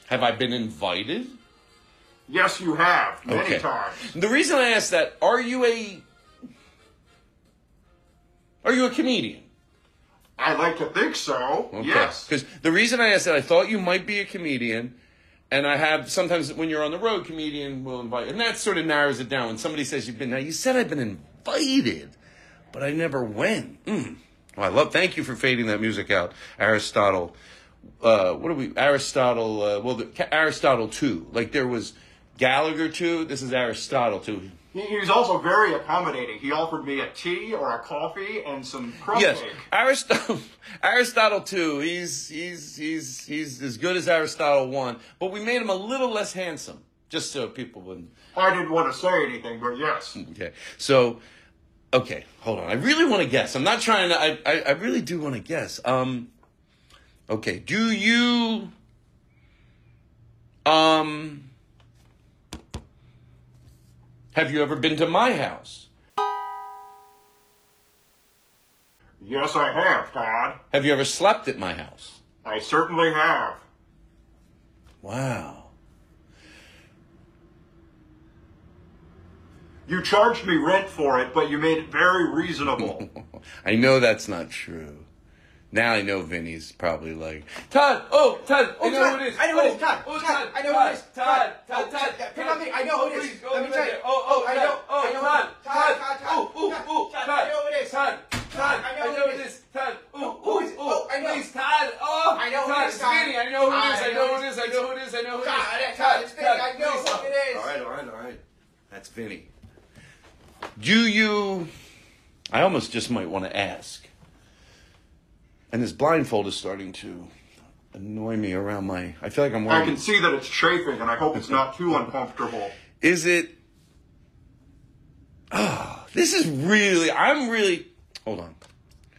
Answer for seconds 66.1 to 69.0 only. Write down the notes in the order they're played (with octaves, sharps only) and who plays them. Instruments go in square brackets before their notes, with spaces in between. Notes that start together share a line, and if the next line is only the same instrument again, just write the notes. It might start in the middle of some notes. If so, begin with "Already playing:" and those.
[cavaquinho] G#4 G5 B5 D#6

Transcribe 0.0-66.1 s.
Have I been invited? Yes, you have many Okay. times. The reason I ask that, are you a. Are you a comedian? I like to think so. Yes. Because the reason I asked that, I thought you might be a comedian, and I have sometimes when you're on the road, comedian will invite, and that sort of narrows it down. When somebody says you've been, now you said I've been invited, but I never went. Mm. Well, I love. Thank you for fading that music out, Aristotle. Uh, what are we? Aristotle. Uh, well, the, Aristotle two. Like there was Gallagher two. This is Aristotle two. He, he was also very accommodating. He offered me a tea or a coffee and some crumb Yes, cake. Aristotle. Aristotle too. He's he's he's he's as good as Aristotle one, but we made him a little less handsome, just so people wouldn't. I didn't want to say anything, but yes. Okay, so okay, hold on. I really want to guess. I'm not trying to. I I, I really do want to guess. Um, okay. Do you um have you ever been to my house?